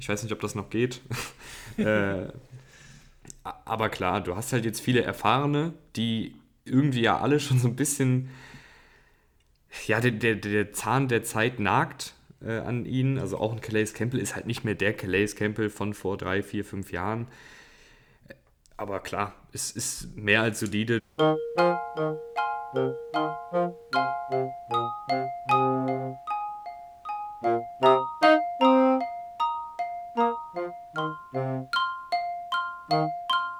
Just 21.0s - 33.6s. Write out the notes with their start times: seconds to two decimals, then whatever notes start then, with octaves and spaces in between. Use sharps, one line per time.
21.19 D#3 A#4
21.58 F3 F5 G#5 C6 F6
21.97 D#3 A#4
22.36 F5 G#5 C6 F6
22.75 C3 A#4
23.14 D#3 F5 G#5 C6 F6
23.54 F3 A#4
23.93 C3 F5 G#5 C6 F6
24.31 C3 F5
24.71 A#2 G#5 D#6
25.09 C3 F5
25.49 C3 G#5 D#6
25.88 F5
26.27 G#5 D#6
26.66 F5
27.05 G#5 D#6
27.44 A#2 F5
27.83 C3 A#5 D#6
28.23 D#4 F5
28.61 C4 A#5 D#6
29.01 F5
29.40 A#5 D#6
29.79 F5
30.17 A#3 A#5 D#6
30.56 F3 F5
30.96 D#3 C6 F6
31.35 C3 F5
31.73 C6 F6
32.12 F5
32.52 C6 F6
32.91 D#3 F5
33.30 C6 F6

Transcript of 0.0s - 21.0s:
Ich weiß nicht, ob das noch geht. äh, aber klar, du hast halt jetzt viele Erfahrene, die irgendwie ja alle schon so ein bisschen, ja, der, der, der Zahn der Zeit nagt äh, an ihnen. Also auch ein Calais Campbell ist halt nicht mehr der Calais Campbell von vor drei, vier, fünf Jahren. Aber klar, es ist mehr als solide.